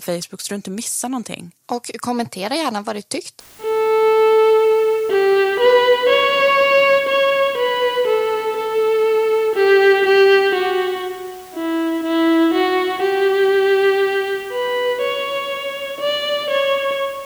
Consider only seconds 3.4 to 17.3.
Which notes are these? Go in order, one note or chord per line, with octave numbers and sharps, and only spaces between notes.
A4
G4
B4
C#5
C#5
B4
A4
A4
G4
G4
F#4
E4
E4
F#4
G4
B4
C#5
D5
C#5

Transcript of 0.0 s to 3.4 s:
Facebook så du inte missar någonting. Och kommentera gärna vad du tyckt